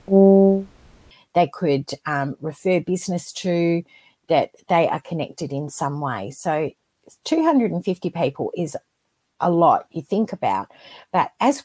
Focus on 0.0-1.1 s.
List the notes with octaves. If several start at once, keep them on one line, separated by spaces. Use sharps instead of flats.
G3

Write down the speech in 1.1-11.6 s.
they could um, refer business to, that they are connected in some way. So 250 people is a lot you think about. But as